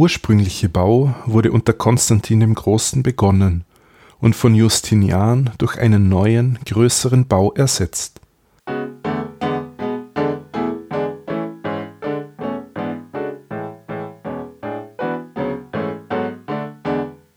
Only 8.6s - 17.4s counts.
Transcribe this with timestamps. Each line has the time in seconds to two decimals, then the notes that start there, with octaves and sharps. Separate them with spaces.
8.67 C#3 G#3 B3 F#4
9.04 E2 D3 A3
9.41 E2 D3 G#3 B3
9.79 B2 G#3 B3
10.16 E2 D3 G#3 D4 A4
10.54 E2 B2 A3 E4 G#4
10.91 E2 D3 G#3 D4 G#4
11.28 E3 A3 C#4 E4
11.64 G#2 E3 G#3 C#4
12.02 D3 G#3 D4 A4
12.39 E2 B2 A3 C#4
12.76 G#2 E3 B3 D4
13.13 C#3 G#3 D4 F#4 A4
13.51 A2 E3 G#3
13.88 A2 E3 G#3
14.25 E2 B2 G#3 C#4
14.63 A2 G#3 D4 G#4
14.99 E3 B3 D4 F#4 B4
15.36 D2 C#3 F#3 B3
15.73 G#2 E3 A3 C#4 G#4
16.10 G#2 F#3 B3 F#4 A4
16.48 D3 A3 D4
16.85 E2 D3 G#3 D4